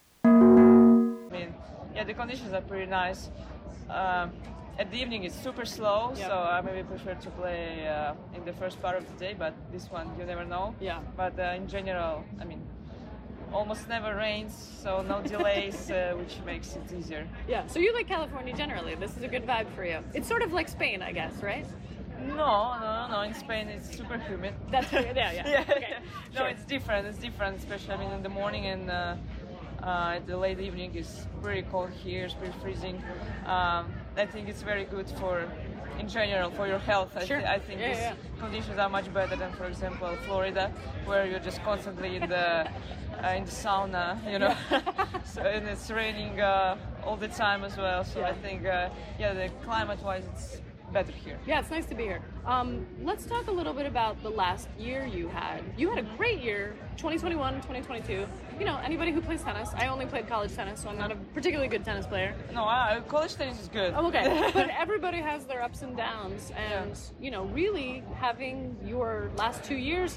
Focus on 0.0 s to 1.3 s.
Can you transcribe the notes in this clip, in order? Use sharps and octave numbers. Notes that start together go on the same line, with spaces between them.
A#3
F#4
A#3